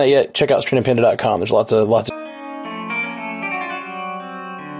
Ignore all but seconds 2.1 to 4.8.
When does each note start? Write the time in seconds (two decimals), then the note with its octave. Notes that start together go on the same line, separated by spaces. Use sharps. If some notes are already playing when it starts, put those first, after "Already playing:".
Already playing: A#3 D#4 D#5
2.25 C#4
2.65 F3 A3 A4
2.90 A#3 A#4
3.04 C#4
3.17 A3 A4
3.42 G3 G4
3.52 F#4
3.61 F4
3.70 F#3 F#4
3.81 G3
4.20 C4
4.59 D3